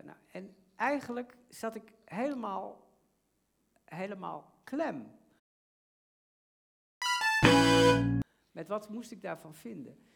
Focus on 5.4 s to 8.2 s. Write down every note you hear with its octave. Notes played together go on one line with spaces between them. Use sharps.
B5 F6
A5
A#1 D3 E3 C#4 B4 G6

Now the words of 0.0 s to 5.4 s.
Nou, en eigenlijk zat ik helemaal, helemaal klem